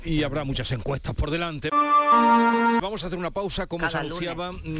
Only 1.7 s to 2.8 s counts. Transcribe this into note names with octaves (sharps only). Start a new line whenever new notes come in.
D4
A#3
A#3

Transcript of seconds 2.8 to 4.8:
Vamos a hacer una pausa, como se anunciaba